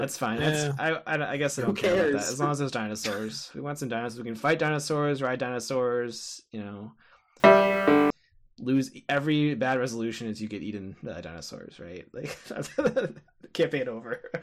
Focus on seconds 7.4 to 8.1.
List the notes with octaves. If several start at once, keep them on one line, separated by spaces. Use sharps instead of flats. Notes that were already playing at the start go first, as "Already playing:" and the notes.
G3 E5
D3